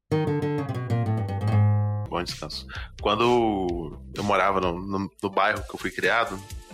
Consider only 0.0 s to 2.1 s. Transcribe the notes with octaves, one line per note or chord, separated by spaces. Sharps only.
D#3
D3
D3
C#3
C3
B2
A#2
A2
G2
G2
G#2
A2
G#2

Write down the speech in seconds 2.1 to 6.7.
Bom descanso. Quando eu morava no, no- no bairro que eu fui criado,